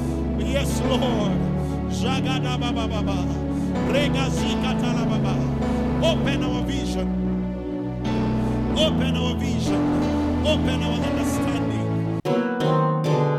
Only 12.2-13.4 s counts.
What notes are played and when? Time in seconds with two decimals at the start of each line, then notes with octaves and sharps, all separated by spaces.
12.25 F#3 A#3 B3 E4
12.60 D#3 F#3 C4
13.04 B2 D3 G#3 D6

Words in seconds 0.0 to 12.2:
Yes, Lord. Jagada baba baba. Regazika talababa. Open our vision. Open our vision. Open our understanding.